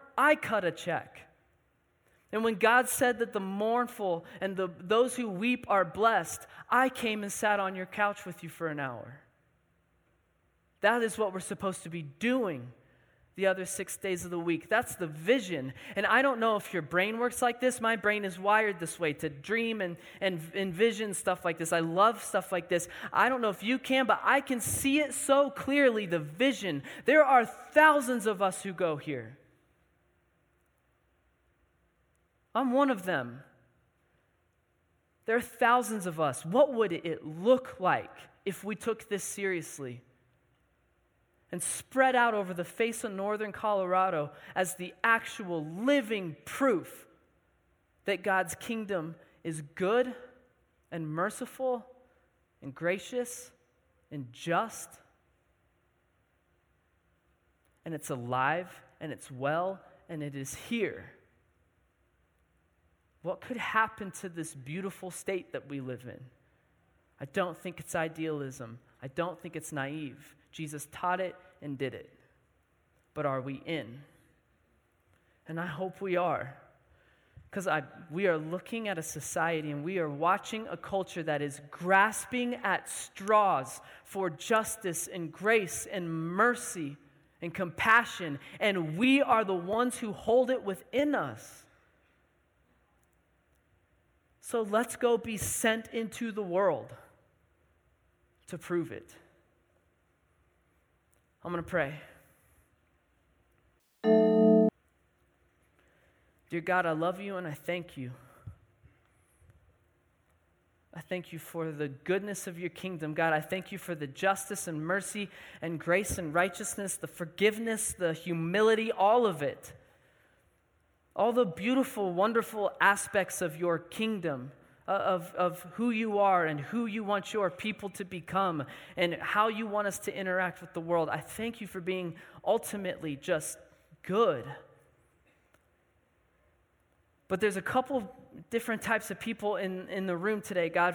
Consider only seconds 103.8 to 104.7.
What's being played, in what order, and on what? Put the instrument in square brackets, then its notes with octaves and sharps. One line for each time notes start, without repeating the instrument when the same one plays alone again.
[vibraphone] F#3 A3 D#4 A4 E5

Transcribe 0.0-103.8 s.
I cut a check. And when God said that the mournful and the, those who weep are blessed, I came and sat on your couch with you for an hour. That is what we're supposed to be doing the other six days of the week. That's the vision. And I don't know if your brain works like this. My brain is wired this way to dream and, and envision stuff like this. I love stuff like this. I don't know if you can, but I can see it so clearly the vision. There are thousands of us who go here. I'm one of them. There are thousands of us. What would it look like if we took this seriously? And spread out over the face of northern Colorado as the actual living proof that God's kingdom is good and merciful and gracious and just. And it's alive and it's well and it is here. What could happen to this beautiful state that we live in? I don't think it's idealism. I don't think it's naive. Jesus taught it and did it. But are we in? And I hope we are. Because we are looking at a society and we are watching a culture that is grasping at straws for justice and grace and mercy and compassion. And we are the ones who hold it within us. So let's go be sent into the world to prove it. I'm going to pray.